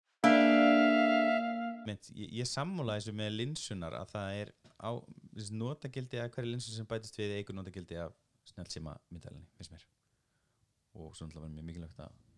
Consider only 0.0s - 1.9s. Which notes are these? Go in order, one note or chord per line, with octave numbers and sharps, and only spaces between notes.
A#3 D4 G#4 A4 E5 F5